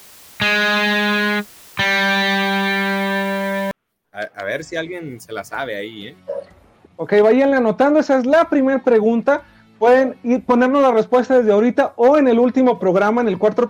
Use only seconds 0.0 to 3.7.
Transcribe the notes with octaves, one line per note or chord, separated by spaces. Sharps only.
G#3
G3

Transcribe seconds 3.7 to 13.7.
a, ver si alguien se la sabe ahí, ¿eh? Ok, vayan anotando, esa es la primera pregunta. Pueden ir ponernos la respuesta desde ahorita o en el último programa, en el cuarto